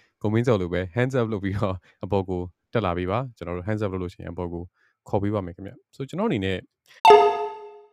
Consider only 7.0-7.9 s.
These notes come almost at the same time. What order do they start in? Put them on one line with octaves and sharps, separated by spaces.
A5 F5 G#4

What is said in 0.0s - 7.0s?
comment စော်လို့ပဲ hands up လုပ်ပြီးတော့အပေါ်ကို တက်လာပေးပါကျွန်တော်တို့ hands up လုပ်လို့ရှိရင်အပေါ်ကို ခေါ်ပေးပါမယ်ခင်ဗျဆိုကျွန်တော်အနေနဲ့